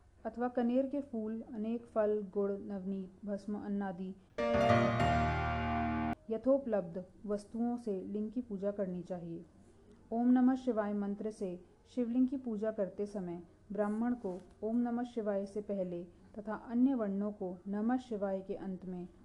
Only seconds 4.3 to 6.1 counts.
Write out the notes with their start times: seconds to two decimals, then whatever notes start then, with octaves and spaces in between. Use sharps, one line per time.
4.38 A#3 D5
4.54 C2
4.61 F5
4.69 A#2 D#5
4.85 A#2
4.99 D#2 F5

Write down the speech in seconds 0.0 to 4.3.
अथवा कनेर के फूल, अनेक फल, गुड़, नवनीत, भस्म, अन्नादि